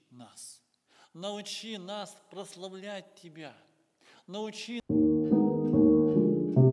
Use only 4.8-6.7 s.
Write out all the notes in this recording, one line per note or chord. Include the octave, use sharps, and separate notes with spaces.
D#2
D#3 G#3 B3 D#4
D#2
D3 F3 G#3
C3